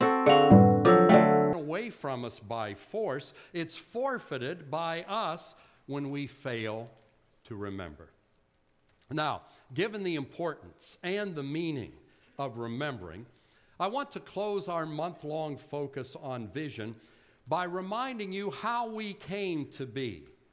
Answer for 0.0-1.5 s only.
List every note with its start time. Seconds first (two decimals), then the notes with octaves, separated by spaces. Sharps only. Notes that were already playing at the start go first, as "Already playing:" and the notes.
0.01 C4 F#4 A4
0.26 D3 F#4 G#4 F5 C#7 F7
0.50 F#2 A2 G3 B4 F#5
0.85 F3 F#3 A4 D6 E6
1.09 D3 F#3 A3 F5 G5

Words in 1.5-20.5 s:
away from us by force, it's forfeited by us when we fail to remember. Now, given the importance and the meaning of remembering, I want to close our month long focus on vision by reminding you how we came to be